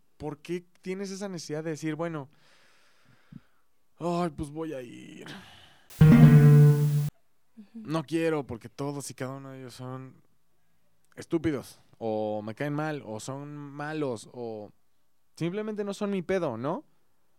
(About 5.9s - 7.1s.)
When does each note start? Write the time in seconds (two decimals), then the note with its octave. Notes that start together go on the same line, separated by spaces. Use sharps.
6.01 D#3
6.12 A#3
6.22 D3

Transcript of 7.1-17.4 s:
No quiero, porque todos y cada uno de ellos son estúpidos, o me caen mal, o son malos, o simplemente no son mi pedo, ¿no?